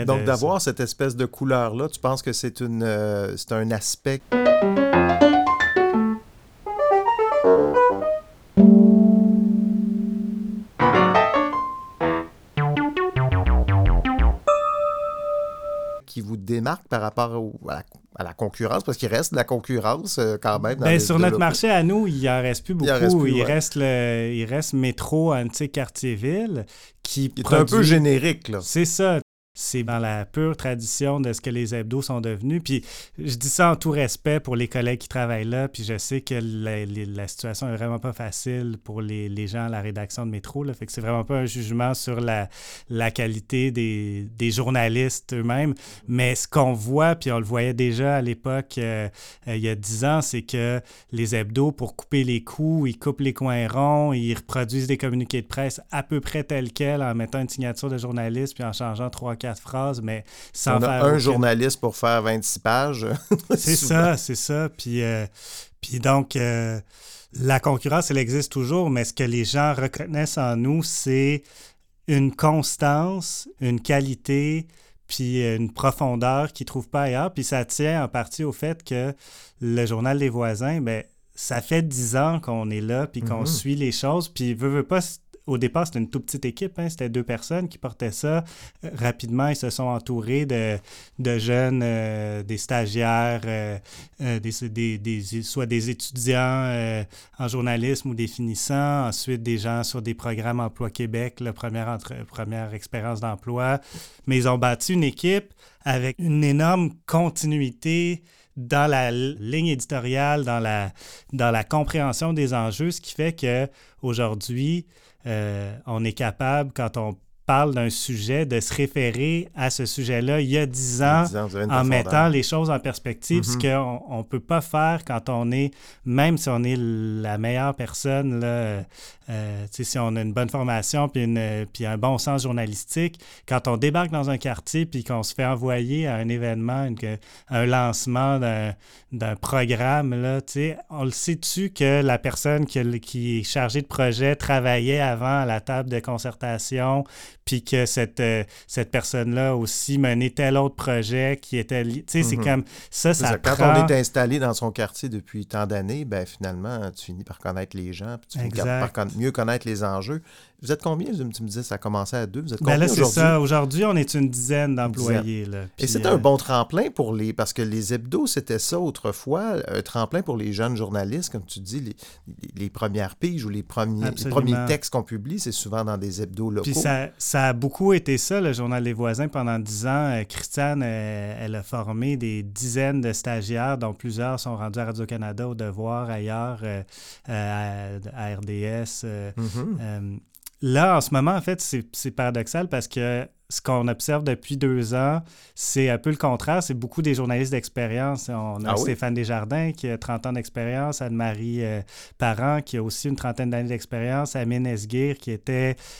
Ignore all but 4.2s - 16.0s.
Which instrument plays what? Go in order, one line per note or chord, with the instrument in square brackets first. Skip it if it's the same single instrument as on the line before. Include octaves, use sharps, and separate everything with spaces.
[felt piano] B3
D#5
G3
C#4
F2
F5
D4
F#5
C6
A6
F#4
A3
[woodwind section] G#4
D5
G4
A#5
A4
D5
F#2
D2
B4
G2
D#5
[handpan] G3 A3
[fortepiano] D2 A#2 B3 B5
G#2 C#3 F#3 D5
A4 D#5 E5 G5 A5
D4 C#5
C6
E2 E3
[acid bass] D3
D4
F#4
C3
F#2
B1
G2
F1
C4
A#1
[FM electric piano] D5 D#6 E6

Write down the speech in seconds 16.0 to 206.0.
qui vous démarque par rapport à, la, concurrence? Parce qu'il reste de la concurrence quand même. Bien, sur notre marché à nous, il en reste plus beaucoup. Il reste, le, il reste Métro, Antique, Quartier-Ville qui est un peu générique, là. C'est ça c'est dans la pure tradition de ce que les hebdos sont devenus. Puis je dis ça en tout respect pour les collègues qui travaillent là, puis je sais que la, situation est vraiment pas facile pour les, gens à la rédaction de Métro. Là, fait que c'est vraiment pas un jugement sur la, qualité des, journalistes eux-mêmes, mais ce qu'on voit, puis on le voyait déjà à l'époque, euh, euh, il y a dix ans, c'est que les hebdos, pour couper les coups, ils coupent les coins ronds, ils reproduisent des communiqués de presse à peu près tels quels en mettant une signature de journaliste, puis en changeant trois quatre phrases, mais sans On a un journaliste pour faire 26 pages. c'est ça, c'est ça. Puis, euh, puis donc, euh, la concurrence, elle existe toujours, mais ce que les gens reconnaissent en nous, c'est une constance, une qualité, puis une profondeur qu'ils ne trouvent pas ailleurs. Puis ça tient en partie au fait que le journal des voisins, ben, ça fait dix ans qu'on est là, puis qu'on mm-hmm. suit les choses, puis veut, veut pas, au départ, c'était une toute petite équipe. Hein. C'était deux personnes qui portaient ça. Euh, rapidement, ils se sont entourés de, de jeunes, euh, des stagiaires, euh, des, des, soit des étudiants en journalisme ou des finissants. Ensuite, des gens sur des programmes Emploi Québec, la première, entre, première expérience d'emploi. Mais ils ont bâti une équipe avec une énorme continuité dans la ligne éditoriale, dans la, dans la compréhension des enjeux, ce qui fait que aujourd'hui, on est capable, quand on parle d'un sujet, de se référer à ce sujet-là il y a dix ans, en mettant les choses en perspective, ce mm-hmm. qu'on ne peut pas faire quand on est, même si on est la meilleure personne, là, euh, si on a une bonne formation puis, une, puis un bon sens journalistique, quand on débarque dans un quartier puis qu'on se fait envoyer à un événement, un lancement d'un programme, là, on le sait-tu que la personne qui, qui, est chargée de projet travaillait avant à la table de concertation, puis que cette, euh, cette personne-là aussi menait tel autre projet qui était... Tu sais, c'est mhm. comme ça, ça, Quand on est installé dans son quartier depuis tant d'années, ben finalement, tu finis par connaître les gens, puis tu finis par mieux connaître les enjeux. Vous êtes combien? Tu me disais ça a commencé à deux. Vous êtes ben combien là, c'est ça. Aujourd'hui, on est une dizaine d'employés. Et c'est un bon tremplin pour les... Parce que les hebdos, c'était ça autrefois, un tremplin pour les jeunes journalistes, comme tu dis, les, les premières piges ou les premiers, les premiers textes qu'on publie, c'est souvent dans des hebdos locaux. Puis ça, ça, a beaucoup été ça, le Journal des voisins, pendant dix ans. Christiane, elle, a formé des dizaines de stagiaires, dont plusieurs sont rendus à Radio-Canada, au Devoir, ailleurs, à, RDS. Mm-hmm. Là, en ce moment, en fait, c'est paradoxal parce que ce qu'on observe depuis deux ans, c'est un peu le contraire. C'est beaucoup des journalistes d'expérience. On a ah Stéphane Desjardins qui a 30 ans d'expérience, Anne-Marie euh, Parent qui a aussi une trentaine d'années d'expérience, Amine Esguir qui était